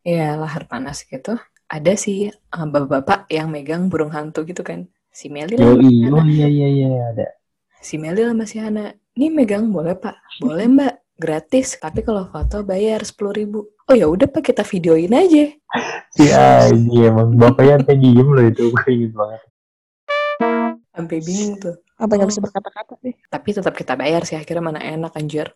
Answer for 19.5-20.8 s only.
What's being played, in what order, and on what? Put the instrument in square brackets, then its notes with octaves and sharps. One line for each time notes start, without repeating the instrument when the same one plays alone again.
[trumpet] D5
[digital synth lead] A#3 [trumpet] E4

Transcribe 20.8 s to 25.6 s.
Sampai bingung tuh. Apa nggak Oh. bisa berkata-kata deh. Tapi tetap kita bayar sih akhirnya mana enak anjir.